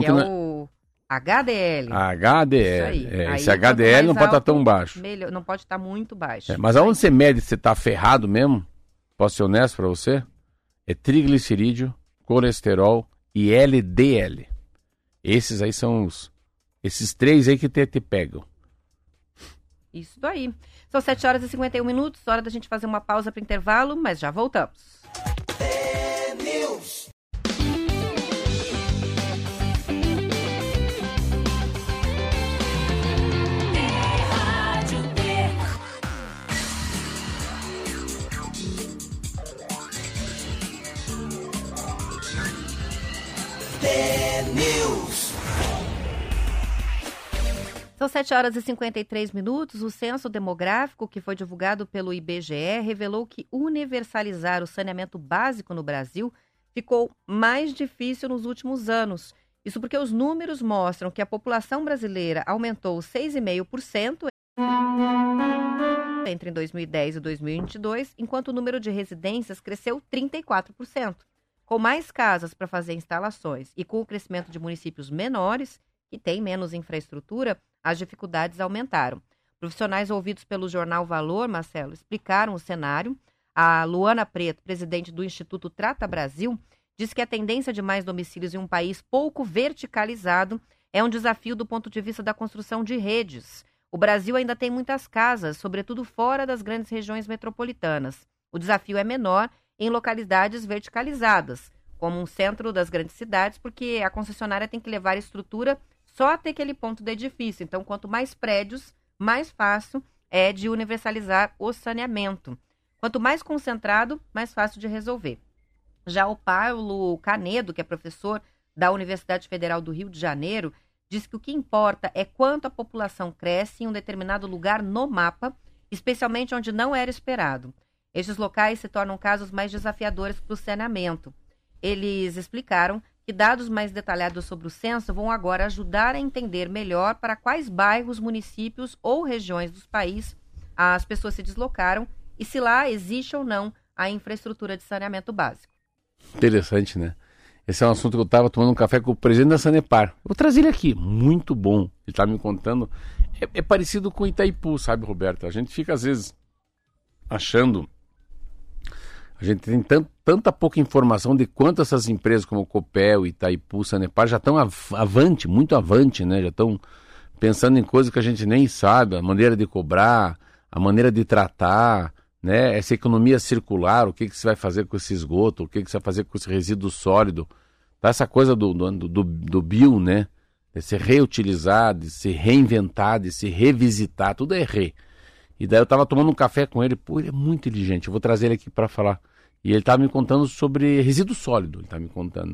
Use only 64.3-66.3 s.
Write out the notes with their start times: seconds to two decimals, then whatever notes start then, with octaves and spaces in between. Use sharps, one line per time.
64.58 B3
64.98 B3
65.39 C#4
65.79 D4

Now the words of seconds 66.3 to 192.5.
entre 2010 e 2022, enquanto o número de residências cresceu 34%. Com mais casas para fazer instalações e com o crescimento de municípios menores, que têm menos infraestrutura, as dificuldades aumentaram. Profissionais ouvidos pelo jornal Valor, Marcelo, explicaram o cenário. A Luana Preto, presidente do Instituto Trata Brasil, diz que a tendência de mais domicílios em um país pouco verticalizado é um desafio do ponto de vista da construção de redes. O Brasil ainda tem muitas casas, sobretudo fora das grandes regiões metropolitanas. O desafio é menor em localidades verticalizadas, como um centro das grandes cidades, porque a concessionária tem que levar estrutura só até aquele ponto do edifício. Então, quanto mais prédios, mais fácil é de universalizar o saneamento. Quanto mais concentrado, mais fácil de resolver. Já o Paulo Canedo, que é professor da Universidade Federal do Rio de Janeiro, diz que o que importa é quanto a população cresce em um determinado lugar no mapa, especialmente onde não era esperado. Estes locais se tornam casos mais desafiadores para o saneamento. Eles explicaram que dados mais detalhados sobre o censo vão agora ajudar a entender melhor para quais bairros, municípios ou regiões dos países as pessoas se deslocaram e se lá existe ou não a infraestrutura de saneamento básico. Interessante, né? Esse é um assunto que eu estava tomando um café com o presidente da Sanepar. Vou trazer ele aqui, muito bom. Ele está me contando. É, é, parecido com Itaipu, sabe, Roberto? A gente fica às vezes achando. A gente tem tant, tanta pouca informação de quanto essas empresas como Copel, Itaipu, Sanepar já estão av avante, muito avante, né? Já estão pensando em coisas que a gente nem sabe, a maneira de cobrar, a maneira de tratar, né? Essa economia circular, o que, que você vai fazer com esse esgoto, o que, que você vai fazer com esse resíduo sólido. Tá essa coisa do, do, do, do bio, né? De se reutilizar, de se reinventar, de se revisitar, tudo é re. E daí eu tava tomando um café com ele, pô, ele é muito inteligente, eu vou trazer ele aqui para falar. E ele tava me contando sobre resíduo sólido, ele tá me contando,